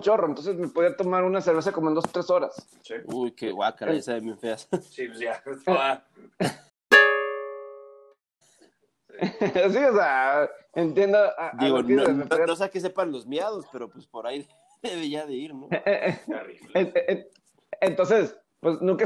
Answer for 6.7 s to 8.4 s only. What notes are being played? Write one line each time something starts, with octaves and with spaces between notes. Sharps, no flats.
G#4 C#5 D5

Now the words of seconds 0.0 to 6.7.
chorro. Entonces me podía tomar una cerveza como en dos, tres horas. Sí, Uy, qué guácala, esa de bien feas. sí, pues ya.